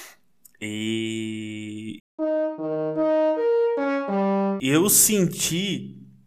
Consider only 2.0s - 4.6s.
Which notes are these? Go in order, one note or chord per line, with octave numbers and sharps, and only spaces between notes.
D#4
D#3
D#4
A#4
C#4
G3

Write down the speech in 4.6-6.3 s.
eu senti